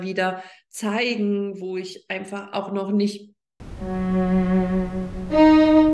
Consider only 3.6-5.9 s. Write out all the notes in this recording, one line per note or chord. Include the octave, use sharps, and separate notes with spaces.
F#3
D#4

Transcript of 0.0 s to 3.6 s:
wieder zeigen, wo ich einfach auch noch nicht